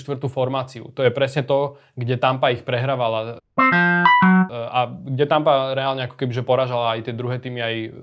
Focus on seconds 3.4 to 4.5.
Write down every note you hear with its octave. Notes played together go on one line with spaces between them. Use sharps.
C4
F3
B5
F#3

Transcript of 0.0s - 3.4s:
štvrtú formáciu. To je presne to, kde Tampa ich prehrávala